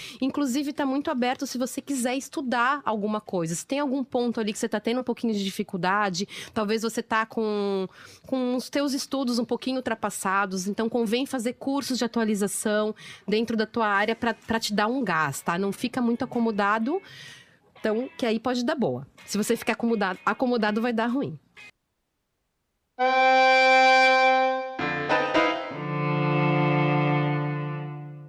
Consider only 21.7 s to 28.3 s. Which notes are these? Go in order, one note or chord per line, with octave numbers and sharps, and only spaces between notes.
C4 G5
F2 D3
C4 D#4 B4 D#5 G5 A5
D#4 E4 B4 C5 D#5 F5
D3 F3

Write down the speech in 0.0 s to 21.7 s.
Inclusive, tá muito aberto se você quiser estudar alguma coisa. Se tem algum ponto ali que você tá tendo um pouquinho de dificuldade, talvez você tá com, com os teus estudos um pouquinho ultrapassados, então convém fazer cursos de atualização dentro da tua área para te dar um gás, tá? Não fica muito acomodado, então que aí pode dar boa. Se você ficar acomodado, acomodado vai dar ruim.